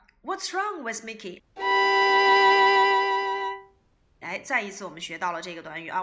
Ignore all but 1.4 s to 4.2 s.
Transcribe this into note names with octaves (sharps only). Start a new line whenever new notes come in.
G4 B5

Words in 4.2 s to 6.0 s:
哎，再一次我们学到了这个短语啊。